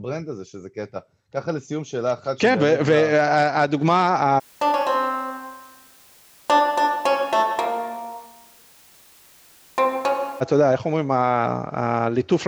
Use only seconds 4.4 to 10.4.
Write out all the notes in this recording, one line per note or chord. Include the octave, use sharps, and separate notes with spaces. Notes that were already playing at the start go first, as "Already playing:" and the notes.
D4
C#4
C4
D4
D4
C#4
A3
A#3
C4
C#4